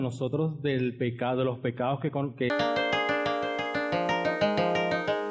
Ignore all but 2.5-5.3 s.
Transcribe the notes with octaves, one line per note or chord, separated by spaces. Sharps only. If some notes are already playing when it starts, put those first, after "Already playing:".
Already playing: D4 G#4
A#3
C5
G#4
D4
A#3
C5
G#4
D4
F3
A#4
D#4
G#3
F3
A#4
D#4
G#3